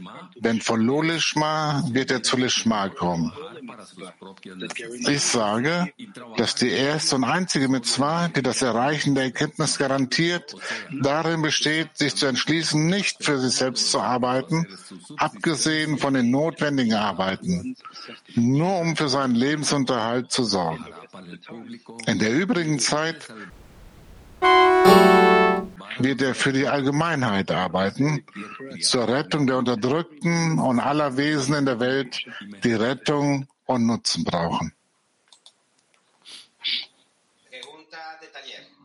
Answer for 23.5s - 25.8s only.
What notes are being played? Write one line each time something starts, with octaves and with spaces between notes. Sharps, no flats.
E4 F#4 C6
F#3 G3 A3 A4